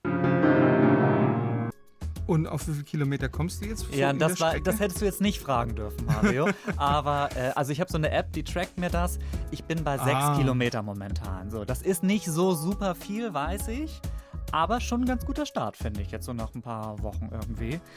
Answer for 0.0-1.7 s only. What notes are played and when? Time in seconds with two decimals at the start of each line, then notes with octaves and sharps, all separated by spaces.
0.05 C#3 F3
0.24 C#3 F3
0.42 C3 D#3
0.62 C3 D#3
0.82 A#2 C#3
1.00 G#2 C3
1.21 A#2
1.49 A#2